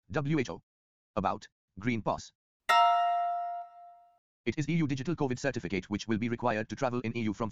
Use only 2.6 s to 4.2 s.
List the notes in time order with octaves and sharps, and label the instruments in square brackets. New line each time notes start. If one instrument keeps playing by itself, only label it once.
[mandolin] F5 A#5 E6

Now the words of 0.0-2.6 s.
WHO. About Green Pass.